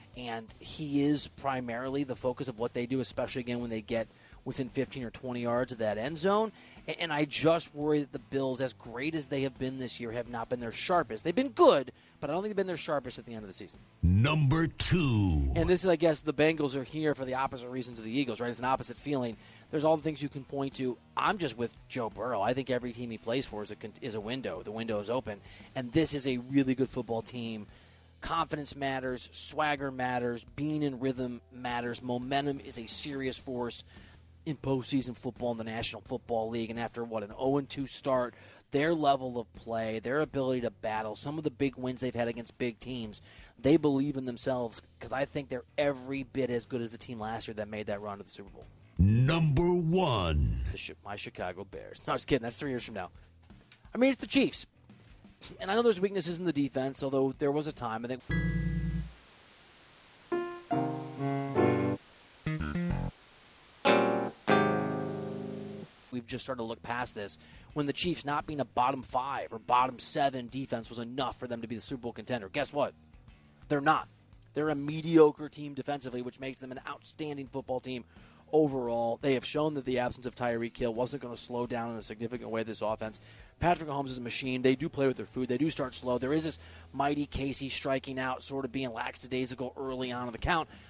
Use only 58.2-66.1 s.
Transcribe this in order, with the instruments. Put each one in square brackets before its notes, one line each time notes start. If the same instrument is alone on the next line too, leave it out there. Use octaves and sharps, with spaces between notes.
[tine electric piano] A#1 D3 E3 F3 G#6 B6
[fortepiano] F4
C3 D#3 F5
[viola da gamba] C#3
[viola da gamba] G2 B2 [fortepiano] F4 F#4 A4
[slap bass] D#3
D2
F3
F1
[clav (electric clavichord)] A#2 F#3 G3 C4 C#4
G#1 G#2 C3 F#3 G4